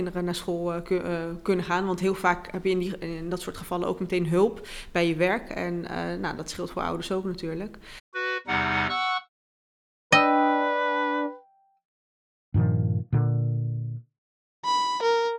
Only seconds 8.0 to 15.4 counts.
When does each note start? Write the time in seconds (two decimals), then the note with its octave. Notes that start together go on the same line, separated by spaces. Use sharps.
8.14 F#4 B4
8.47 E2 C3 G3 D#4 F#5
8.89 F#5 C#6 E6 F#6
10.12 D4 B4 D#5 G5 E6
12.54 G2 A#2 D#3 F3
13.13 A#2 D3
14.65 B5
15.03 A#4